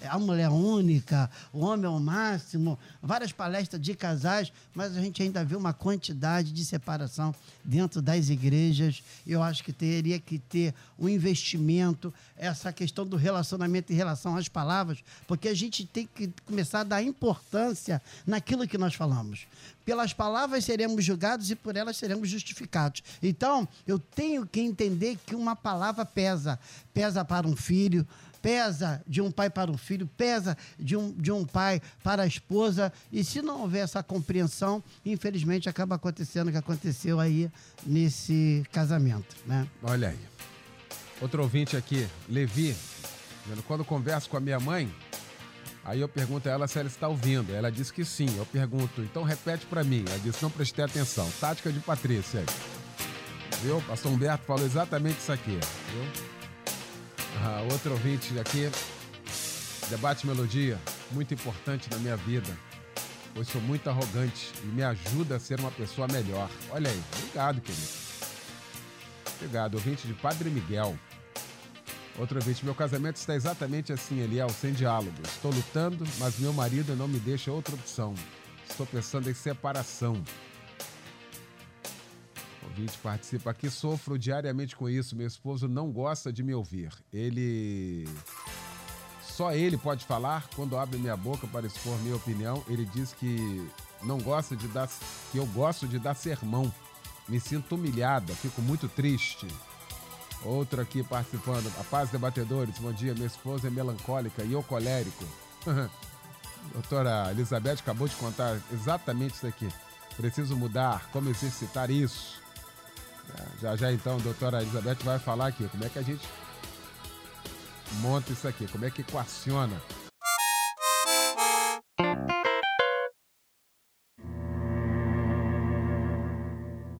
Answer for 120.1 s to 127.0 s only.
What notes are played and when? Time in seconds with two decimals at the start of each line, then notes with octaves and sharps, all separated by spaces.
120.24 F5 D6
120.38 G#5 A#5
120.80 C5 D#5
121.06 C4 E4 A5
121.36 A#3 G#4 A4
121.99 F3 D4
122.12 C2
122.29 F4
122.45 E4 A#4 C5
122.63 G5
122.79 B4 C#5 F5 C6
124.23 E2 A#2